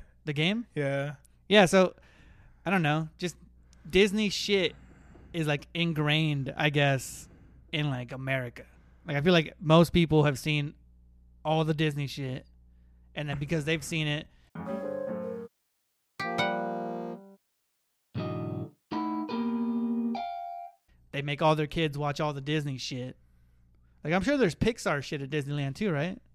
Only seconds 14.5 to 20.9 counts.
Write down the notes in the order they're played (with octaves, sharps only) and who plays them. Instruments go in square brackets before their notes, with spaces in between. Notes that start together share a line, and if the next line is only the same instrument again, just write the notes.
[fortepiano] F2 G#2
[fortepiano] G3 C#4 D#6 [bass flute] A3 [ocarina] C#5
[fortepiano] G2 D3 G#4 [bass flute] C5
[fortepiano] F#2 A2 A3
[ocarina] A#4
[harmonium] F3 A#3 [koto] G4
[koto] G3 F#5
[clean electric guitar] B1 G#2 D3 E3 F#4 D#5
A3 D#4 E4 F#5 B5
A#3 B3 C#4 G4 A#4 B4
F5 G5